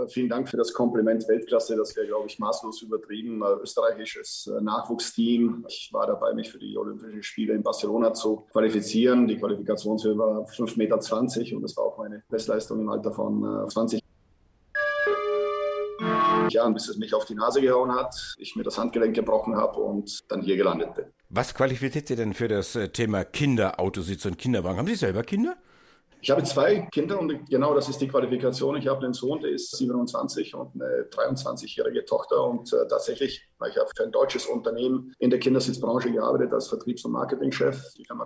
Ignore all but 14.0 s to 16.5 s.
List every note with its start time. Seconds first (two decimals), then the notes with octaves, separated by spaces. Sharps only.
14.75 D5 G#6
15.07 G#4
15.99 D#3 F3 A3 C#6